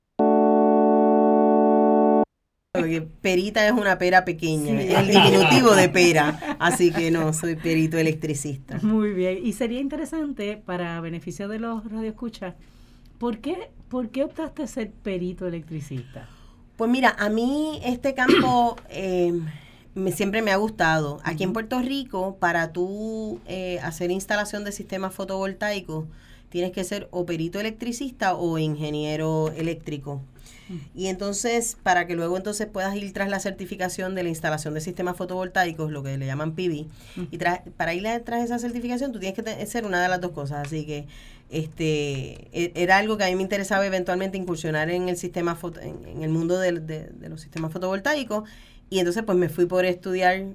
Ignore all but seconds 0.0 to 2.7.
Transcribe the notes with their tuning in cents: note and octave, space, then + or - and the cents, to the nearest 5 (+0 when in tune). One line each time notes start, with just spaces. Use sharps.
A3 +0 D4 +0 F#4 +10